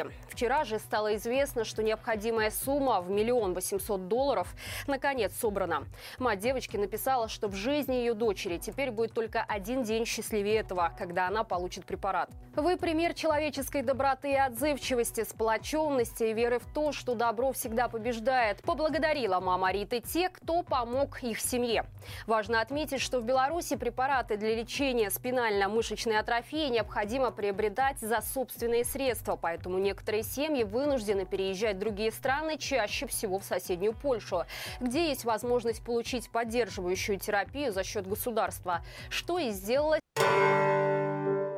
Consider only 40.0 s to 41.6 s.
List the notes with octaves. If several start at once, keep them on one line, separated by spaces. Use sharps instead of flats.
D3 G3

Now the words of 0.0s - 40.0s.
Вчера же стало известно, что необходимая сумма в миллион восемьсот долларов наконец собрана. Мать девочки написала, что в жизни ее дочери теперь будет только один день счастливее этого, когда она получит препарат. Вы пример человеческой доброты и отзывчивости, сплоченности и веры в то, что добро всегда побеждает. Поблагодарила мама Риты те, кто помог их семье. Важно отметить, что в Беларуси препараты для лечения спинально-мышечной атрофии необходимо приобретать за собственные средства, поэтому некоторые семьи вынуждены переезжать в другие страны, чаще всего в соседнюю Польшу, где есть возможность получить поддерживающую терапию за счет государства, что и сделала